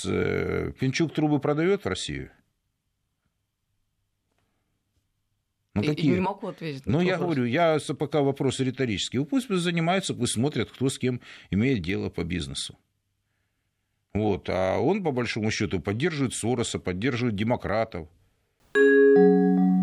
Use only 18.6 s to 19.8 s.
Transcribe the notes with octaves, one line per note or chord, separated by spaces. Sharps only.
C#4 G#4
F#3
F#3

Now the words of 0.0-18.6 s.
Э, Пинчук трубы продает в Россию? Ну, и, какие? не могу ответить. Ну, я говорю, я пока вопрос риторический. Пусть занимаются, пусть смотрят, кто с кем имеет дело по бизнесу. Вот. А он, по большому счету, поддерживает Сороса, поддерживает демократов.